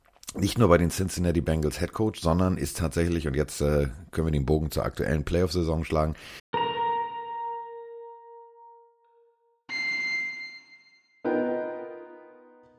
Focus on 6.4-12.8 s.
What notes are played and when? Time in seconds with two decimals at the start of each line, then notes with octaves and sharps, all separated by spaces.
6.54 A#4 A#5
9.70 C7
11.24 B3 D#4 F4 A#4 B4 G5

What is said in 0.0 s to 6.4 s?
nicht nur bei den Cincinnati Bengals Head Coach, sondern ist tatsächlich, und jetzt äh, können wir den Bogen zur aktuellen Playoff-Saison schlagen,